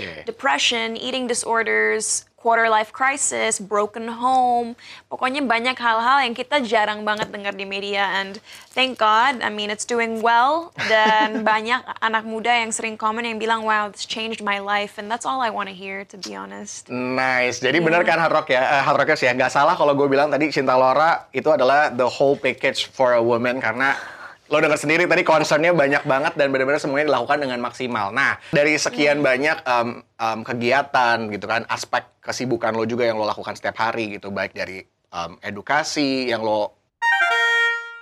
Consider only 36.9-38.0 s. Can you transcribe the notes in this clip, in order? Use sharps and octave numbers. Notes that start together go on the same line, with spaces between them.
A#5
G5
F5
A#4